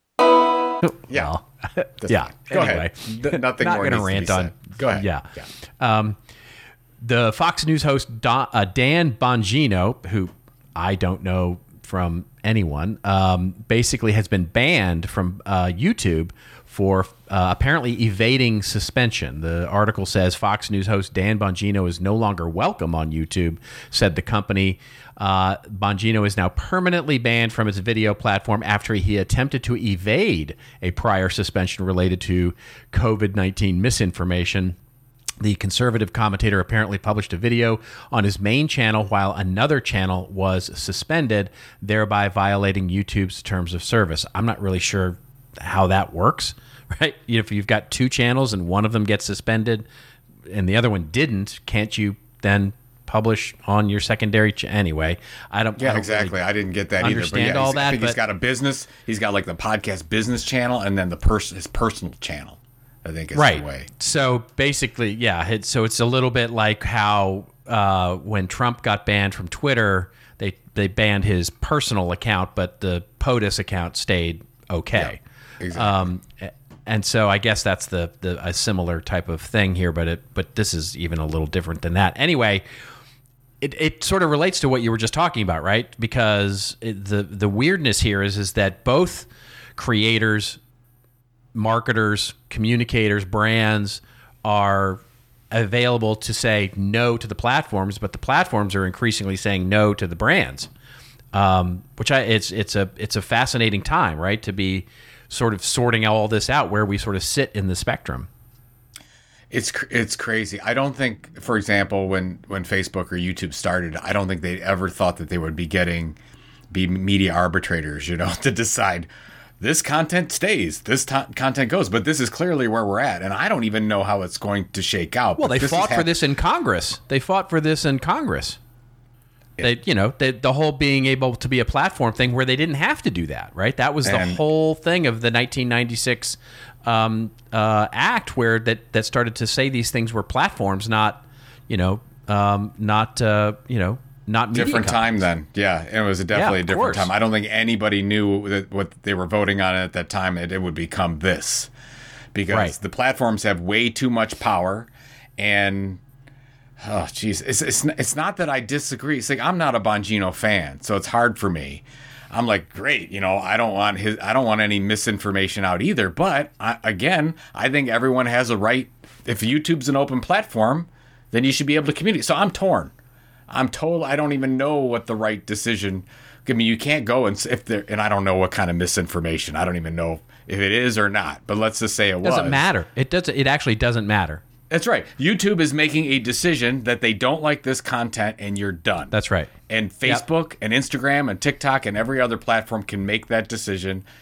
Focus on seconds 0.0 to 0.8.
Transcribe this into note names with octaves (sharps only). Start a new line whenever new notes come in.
B3 E4